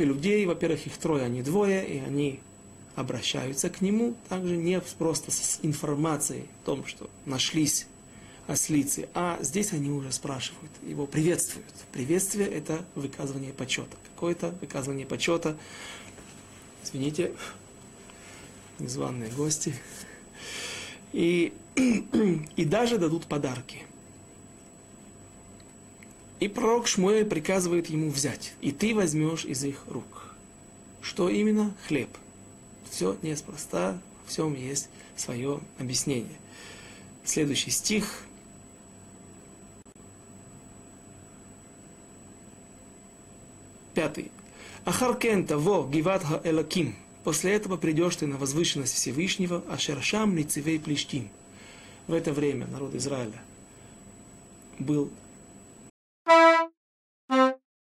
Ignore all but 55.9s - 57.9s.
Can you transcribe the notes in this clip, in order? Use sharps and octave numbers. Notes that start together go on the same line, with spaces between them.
E4
C4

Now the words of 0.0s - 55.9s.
людей, во-первых, их трое, они двое, и они обращаются к нему также не просто с информацией о том, что нашлись ослицы, а здесь они уже спрашивают, его приветствуют. Приветствие– это выказывание почета. Какое-то выказывание почета. Извините, незваные гости. И, и даже дадут подарки. И пророк Шмуэль приказывает ему взять. И ты возьмешь из их рук. Что именно? Хлеб. Все неспроста, в всем есть свое объяснение. Следующий стих, Пятый. Ахаркен того гиват элаким. После этого придешь ты на возвышенность Всевышнего, а шершам лицевей плештим. В это время народ Израиля был,